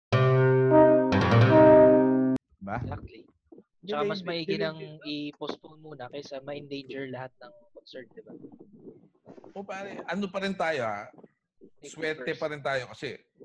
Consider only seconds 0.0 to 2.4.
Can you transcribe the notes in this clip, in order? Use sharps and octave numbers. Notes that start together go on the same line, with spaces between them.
C3
D#4
G2
F2
A#2
C3
D#4